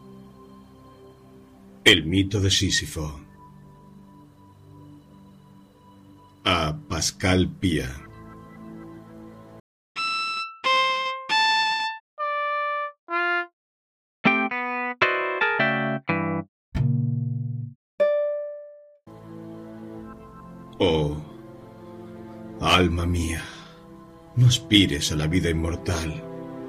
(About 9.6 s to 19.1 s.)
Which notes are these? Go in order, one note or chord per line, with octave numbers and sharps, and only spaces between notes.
E6
C5
A5
D5
F4
A3 C4 G4 G5
B3
E4 F#4 B4 C5 D5 D#5
G#4 A#4 A5
C#3 A3 F#4 D5 E5 G5
G2 E3
A#2 C#3
D5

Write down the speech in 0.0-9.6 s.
El mito de Sísifo a Pascal Pia